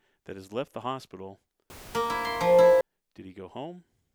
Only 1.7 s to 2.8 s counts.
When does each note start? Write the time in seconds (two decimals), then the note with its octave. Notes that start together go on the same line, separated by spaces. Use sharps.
1.95 A#3
2.10 E4
2.25 C6
2.41 F3
2.58 E4